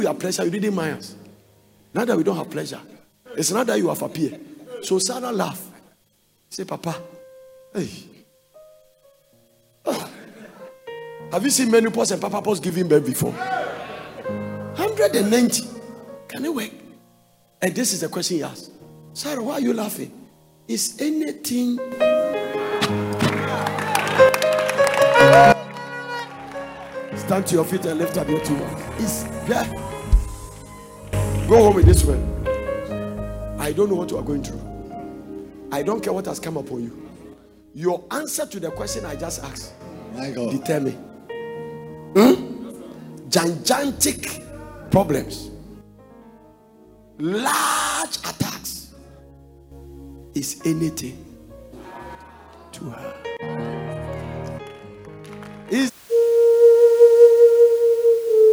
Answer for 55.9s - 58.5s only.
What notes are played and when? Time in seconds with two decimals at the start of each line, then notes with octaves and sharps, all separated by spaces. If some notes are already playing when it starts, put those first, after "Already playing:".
56.11 A#4
58.29 A4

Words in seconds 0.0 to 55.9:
have pleasure, you didn't mind us. Now that we don't have pleasure, it's not that you have appeared. So Sarah laughed. Say, Papa, Hey. Ah. Have you seen menopause and papa pause giving birth before? 190. Can it work? And this is the question he asked. Sarah, why are you laughing? Is anything Stand to your feet and lift up your two hands. Is there? Go home with this one. I don't know what you are going through. I don't care what has come upon you. Your answer to the question I just asked My God. determine hmm? gigantic problems, large attacks. Is anything to her? Is